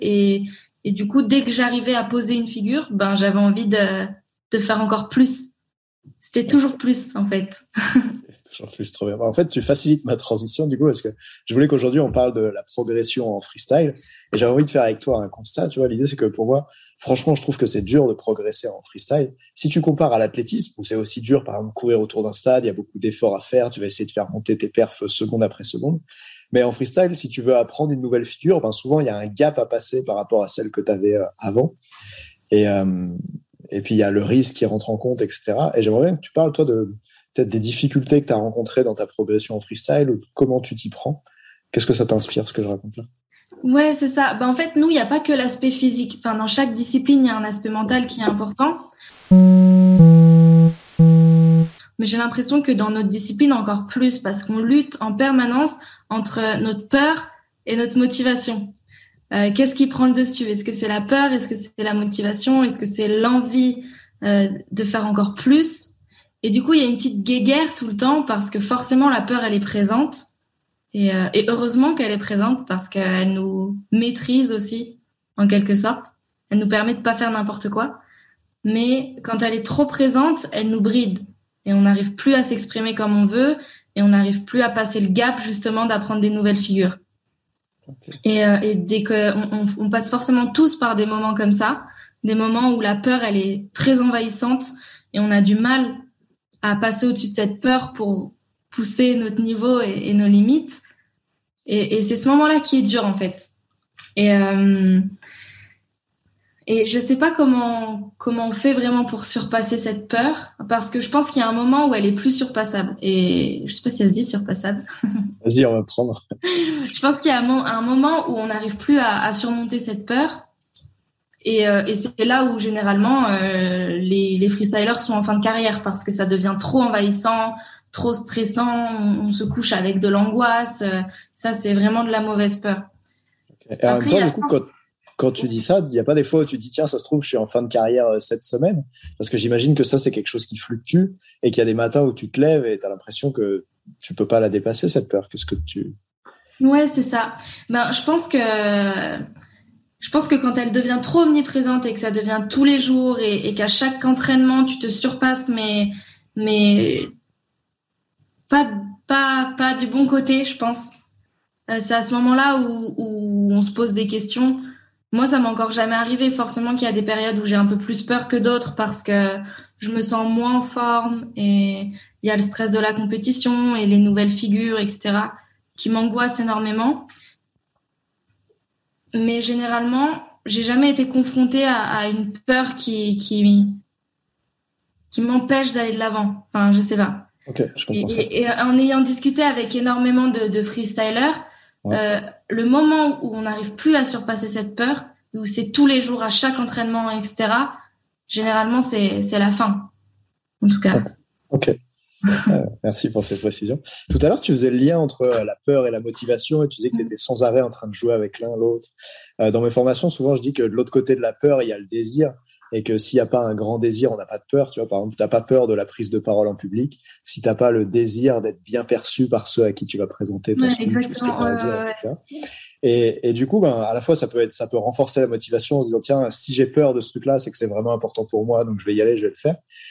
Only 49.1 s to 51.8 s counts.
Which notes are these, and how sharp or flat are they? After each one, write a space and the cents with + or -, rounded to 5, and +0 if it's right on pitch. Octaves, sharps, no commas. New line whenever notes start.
F#3 +5
E3 -5
E3 -15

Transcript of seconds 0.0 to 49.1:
Et, et du coup, dès que j'arrivais à poser une figure, ben j'avais envie de, de faire encore plus. C'était toujours plus, en fait. En fait, tu facilites ma transition du coup parce que je voulais qu'aujourd'hui on parle de la progression en freestyle et j'avais envie de faire avec toi un constat. Tu vois, l'idée c'est que pour moi, franchement, je trouve que c'est dur de progresser en freestyle. Si tu compares à l'athlétisme où c'est aussi dur, par exemple, courir autour d'un stade, il y a beaucoup d'efforts à faire. Tu vas essayer de faire monter tes perfs seconde après seconde. Mais en freestyle, si tu veux apprendre une nouvelle figure, ben souvent il y a un gap à passer par rapport à celle que tu avais avant. Et euh, et puis il y a le risque qui rentre en compte, etc. Et j'aimerais bien que tu parles toi de peut-être des difficultés que tu as rencontrées dans ta progression en freestyle ou comment tu t'y prends? Qu'est-ce que ça t'inspire, ce que je raconte là? Ouais, c'est ça. Ben, en fait, nous, il n'y a pas que l'aspect physique. Enfin, dans chaque discipline, il y a un aspect mental qui est important.